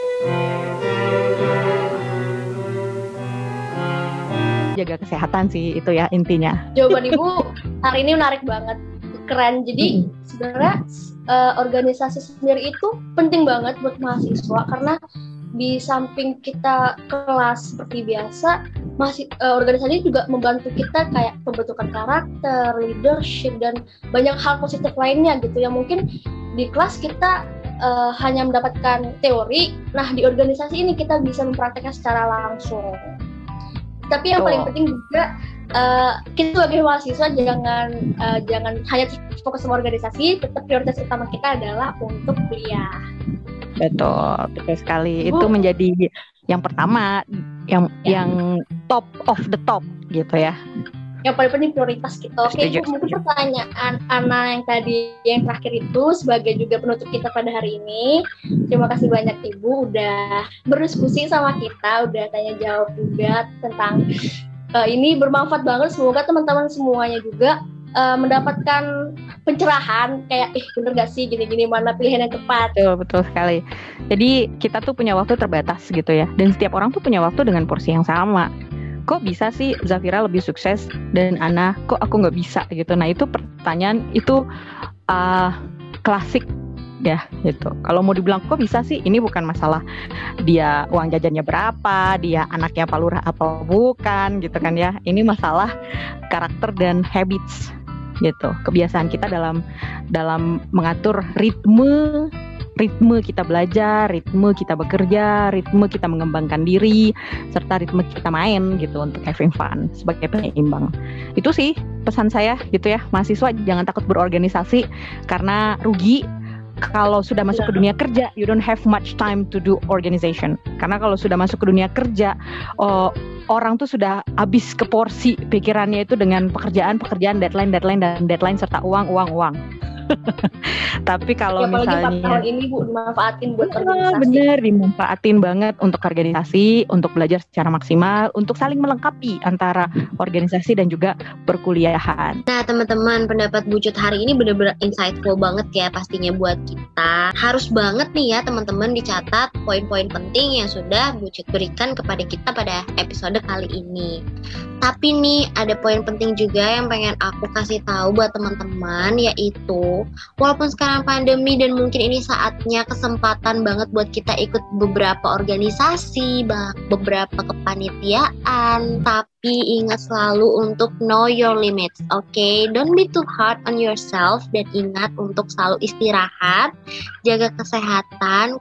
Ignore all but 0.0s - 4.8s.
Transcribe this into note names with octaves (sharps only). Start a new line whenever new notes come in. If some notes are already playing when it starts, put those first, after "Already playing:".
Already playing: B4
C3 F3
A#2 G3 A#4
B4
C3 E3 G3
G#4
B2 F#3 G4
A#2 G3
B2 G3
G#4
C#3 F3
A#2 G3 D#4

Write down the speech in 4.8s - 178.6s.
jaga kesehatan sih itu ya intinya. Jawaban ibu hari ini menarik banget. Keren. Jadi sebenarnya uh, organisasi sendiri itu penting banget buat mahasiswa karena di samping kita kelas seperti biasa masih uh, organisasi juga membantu kita kayak pembentukan karakter, leadership dan banyak hal positif lainnya gitu. Yang mungkin di kelas kita uh, hanya mendapatkan teori, nah di organisasi ini kita bisa mempraktekkan secara langsung tapi yang paling penting juga uh, kita sebagai mahasiswa jangan uh, jangan hanya fokus sama organisasi tetap prioritas utama kita adalah untuk kuliah. Betul betul sekali. Itu menjadi yang pertama yang ya. yang top of the top gitu ya yang paling penting prioritas kita. Oke, okay, mungkin pertanyaan Ana yang tadi yang terakhir itu sebagai juga penutup kita pada hari ini. Terima kasih banyak Ibu udah berdiskusi sama kita, udah tanya jawab juga tentang uh, ini bermanfaat banget. Semoga teman-teman semuanya juga uh, mendapatkan pencerahan kayak eh bener gak sih gini-gini mana pilihan yang tepat. Betul betul sekali. Jadi kita tuh punya waktu terbatas gitu ya. Dan setiap orang tuh punya waktu dengan porsi yang sama kok bisa sih Zafira lebih sukses dan Ana kok aku nggak bisa gitu? Nah itu pertanyaan itu uh, klasik ya gitu. Kalau mau dibilang kok bisa sih ini bukan masalah dia uang jajannya berapa dia anaknya Pak Lurah apa bukan gitu kan ya. Ini masalah karakter dan habits gitu. Kebiasaan kita dalam dalam mengatur ritme ritme kita belajar, ritme kita bekerja, ritme kita mengembangkan diri, serta ritme kita main gitu untuk having fun sebagai penyeimbang. Itu sih pesan saya gitu ya, mahasiswa jangan takut berorganisasi karena rugi kalau sudah masuk ke dunia kerja, you don't have much time to do organization. Karena kalau sudah masuk ke dunia kerja, oh, orang tuh sudah habis ke porsi pikirannya itu dengan pekerjaan, pekerjaan, deadline, deadline, dan deadline serta uang, uang, uang. Tapi kalau ya, misalnya tahun ini Bu dimanfaatin buat ya, organisasi. Bener, dimanfaatin banget untuk organisasi, untuk belajar secara maksimal, untuk saling melengkapi antara organisasi dan juga perkuliahan. Nah, teman-teman, pendapat Bucut hari ini benar-benar insightful banget ya pastinya buat kita. Harus banget nih ya teman-teman dicatat poin-poin penting yang sudah Bucut berikan kepada kita pada episode kali ini. Tapi nih ada poin penting juga yang pengen aku kasih tahu buat teman-teman yaitu walaupun sekarang pandemi dan mungkin ini saatnya kesempatan banget buat kita ikut beberapa organisasi, beberapa kepanitiaan, tapi ingat selalu untuk know your limits, oke? Okay? Don't be too hard on yourself dan ingat untuk selalu istirahat, jaga kesehatan